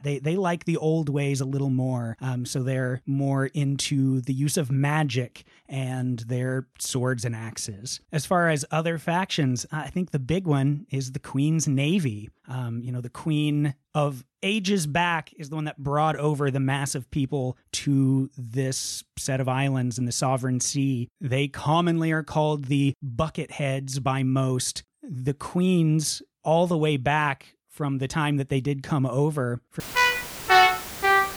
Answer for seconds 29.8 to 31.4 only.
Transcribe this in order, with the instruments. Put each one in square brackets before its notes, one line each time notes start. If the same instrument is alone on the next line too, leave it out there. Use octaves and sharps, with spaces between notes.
[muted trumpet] B4
[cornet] F#4 [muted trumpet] A4
[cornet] G4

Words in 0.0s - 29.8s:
They they like the old ways a little more. Um, so they're more into the use of magic and their swords and axes. As far as other factions, I think the big one is the Queen's Navy. Um, you know, the Queen of ages back is the one that brought over the mass of people to this set of islands in the sovereign sea. They commonly are called the bucket heads by most. The queens, all the way back from the time that they did come over, for